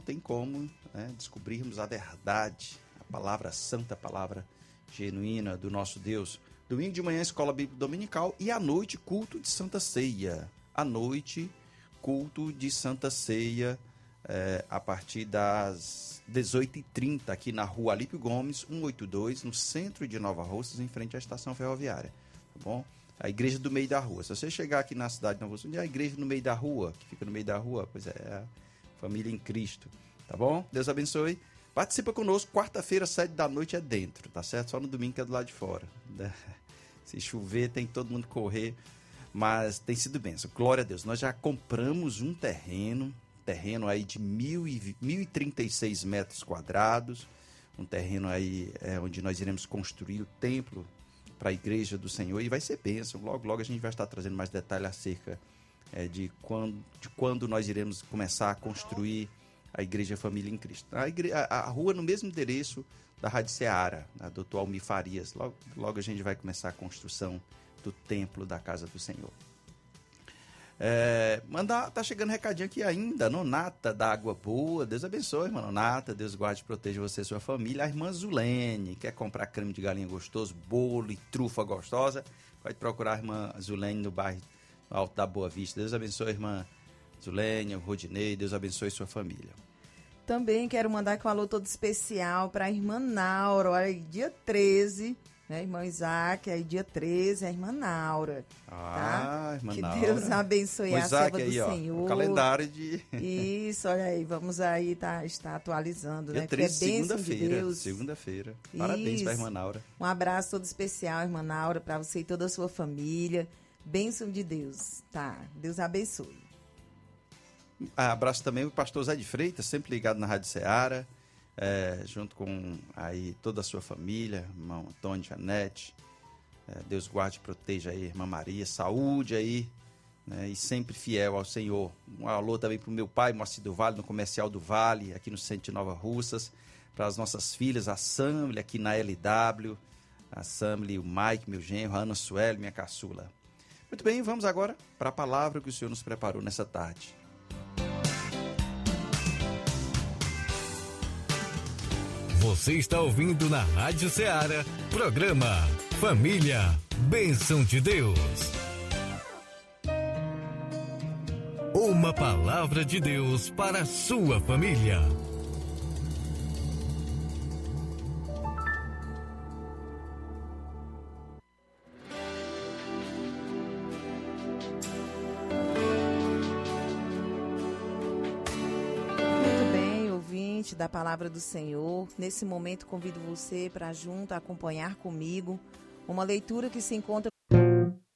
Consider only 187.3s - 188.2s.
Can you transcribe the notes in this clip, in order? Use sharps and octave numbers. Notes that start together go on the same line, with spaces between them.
A#2 F3 F#3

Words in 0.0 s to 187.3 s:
tem como né, descobrirmos a verdade, a palavra santa, a palavra genuína do nosso Deus. Domingo de manhã, Escola Bíblica Dominical e à noite, culto de Santa Ceia. À noite, culto de Santa Ceia é, a partir das 18h30 aqui na rua Alípio Gomes, 182, no centro de Nova Russas, em frente à estação ferroviária. Tá bom? A igreja do meio da rua. Se você chegar aqui na cidade de Nova Russas, onde é a igreja no meio da rua, que fica no meio da rua, pois é, é a família em Cristo. Tá bom? Deus abençoe. Participa conosco, quarta-feira, sete da noite é dentro, tá certo? Só no domingo que é do lado de fora. Se chover, tem todo mundo correr, mas tem sido benção. Glória a Deus. Nós já compramos um terreno, terreno aí de mil e, 1.036 metros quadrados, um terreno aí é, onde nós iremos construir o templo para a igreja do Senhor e vai ser bênção. Logo, logo a gente vai estar trazendo mais detalhes acerca é, de, quando, de quando nós iremos começar a construir a Igreja Família em Cristo. A, igre- a- rua no mesmo endereço da Rádio Seara, a doutor Almir Farias. Logo, logo a gente vai começar a construção do templo da casa do Senhor. É, mandar, tá chegando recadinho aqui ainda, Nonata da Água Boa, Deus abençoe, irmã Nonata, Deus guarde e proteja você e sua família. A irmã Zulene, quer comprar creme de galinha gostoso, bolo e trufa gostosa, pode procurar a irmã Zulene no bairro Alto da Boa Vista. Deus abençoe, irmã Zulene, o Rodinei, Deus abençoe sua família. Também quero mandar um alô todo especial para a irmã Naura. Olha dia 13, né? Irmão Isaac, aí dia 13, a irmã Naura. Ah, tá? irmã Que Naura. Deus abençoe O a serva do aí, ó, Senhor. o calendário de Isso, olha aí, vamos aí tá, estar atualizando, dia né? Porque é 13, bênção de segunda-feira. Segunda-feira. Parabéns para a irmã Naura. Um abraço todo especial, irmã Naura, para você e toda a sua família. Bênção de Deus, tá? Deus abençoe. Ah, Abraço também o pastor Zé de Freitas, sempre ligado na Rádio Ceará, é, junto com aí toda a sua família, irmão Antônio, Janete. É, Deus guarde e proteja aí, irmã Maria, saúde aí, né, e sempre fiel ao Senhor. Um alô também para o meu pai, Moacir do Vale, no Comercial do Vale, aqui no centro de Nova Russas. Para as nossas filhas, a Samly, aqui na LW, a Samly, o Mike, meu genro, a Ana Sueli, minha caçula. Muito bem, vamos agora para a palavra que o Senhor nos preparou nessa tarde. Você está ouvindo na Rádio Ceará, programa Família, Bênção de Deus. Uma palavra de Deus para a sua família. Ouvinte da palavra do Senhor. Nesse momento, convido você para junto acompanhar comigo uma leitura que se encontra